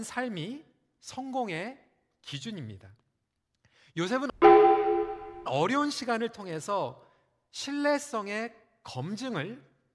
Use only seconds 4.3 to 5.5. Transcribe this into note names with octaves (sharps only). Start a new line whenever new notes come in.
F4 G#4 G5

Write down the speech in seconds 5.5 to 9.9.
어려운 시간을 통해서 신뢰성의 검증을